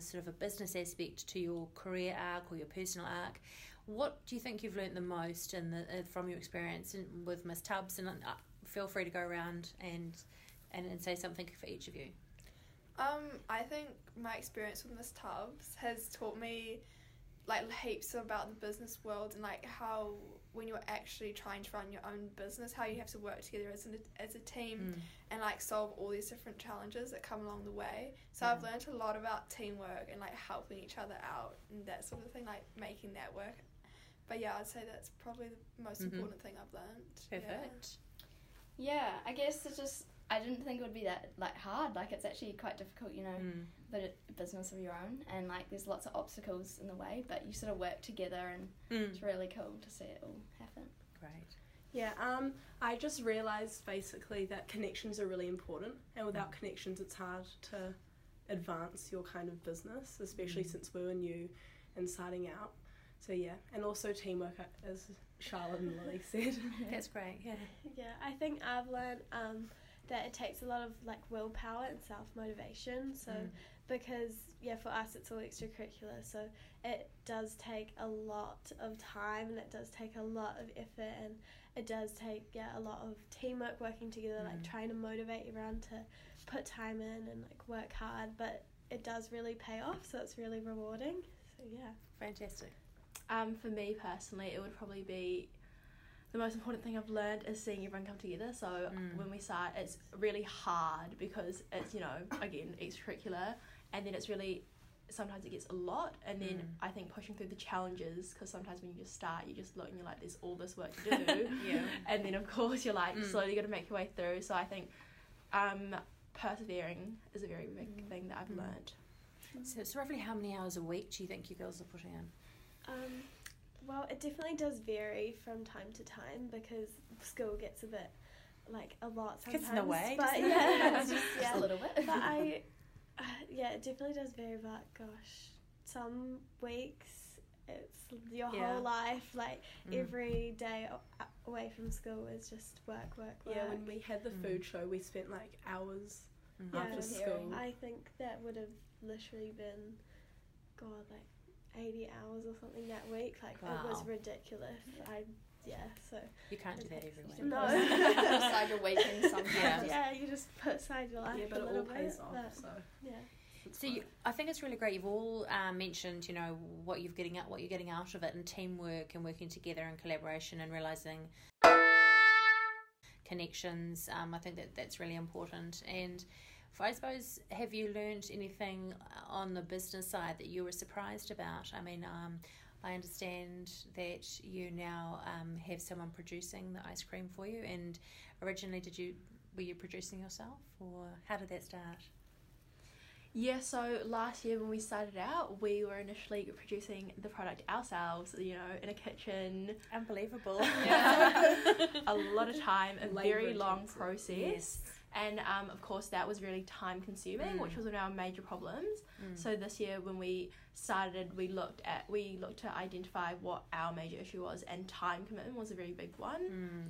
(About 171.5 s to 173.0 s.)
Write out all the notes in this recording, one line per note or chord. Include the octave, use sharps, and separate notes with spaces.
E4 A4 B4 E5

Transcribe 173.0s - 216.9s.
connections. Um, I think that that's really important. And I suppose, have you learned anything on the business side that you were surprised about? I mean, um, I understand that you now um, have someone producing the ice cream for you. And originally, did you were you producing yourself, or how did that start? Yeah, so last year when we started out, we were initially producing the product ourselves, you know, in a kitchen, Unbelievable. a lot of time, a Labour very long process. Yes. And um, of course, that was really time consuming, Mm. which was one of our major problems. Mm. So this year, when we started, we looked at we looked to identify what our major issue was, and time commitment was a very big one Mm.